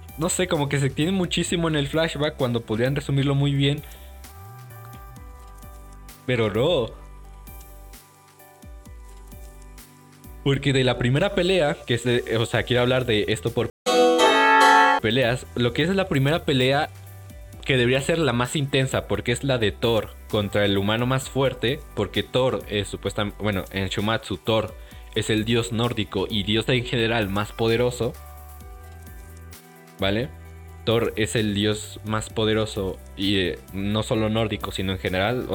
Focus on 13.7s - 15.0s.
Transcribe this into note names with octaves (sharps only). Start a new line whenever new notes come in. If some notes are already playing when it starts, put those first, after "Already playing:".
B3 E4 F#4
C#4 G4 A4 D#5 E5
F#4 C5 B5